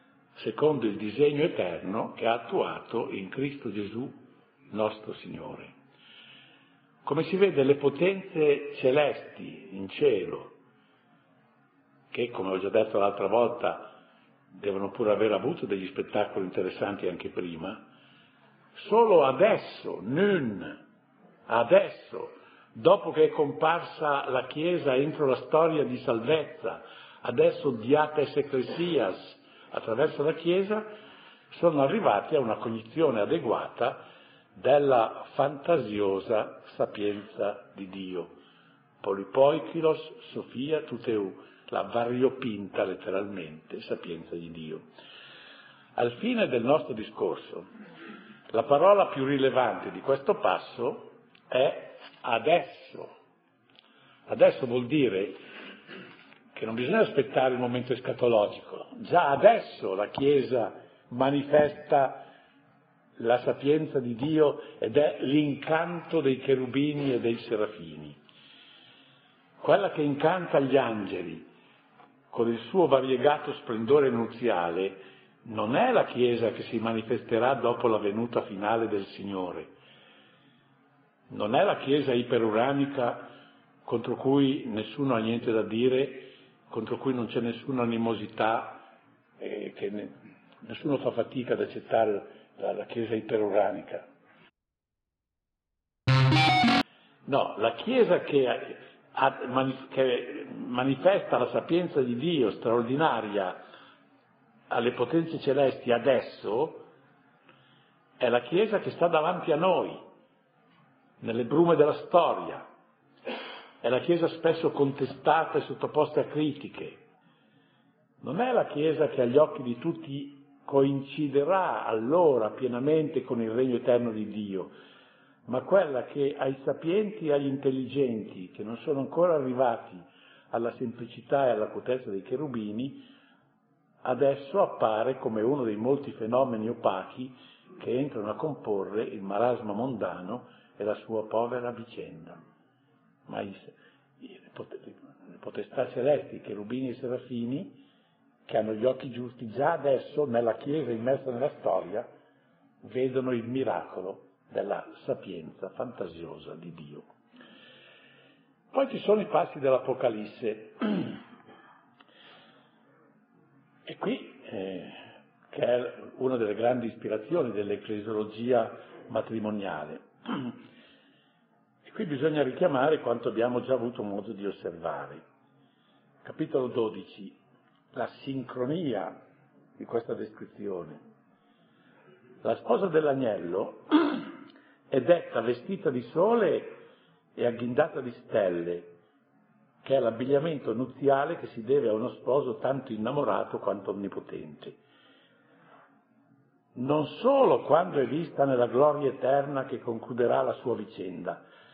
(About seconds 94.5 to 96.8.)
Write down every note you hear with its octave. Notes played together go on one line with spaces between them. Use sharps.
C3
D#4 G5
F#5
A#3 C#4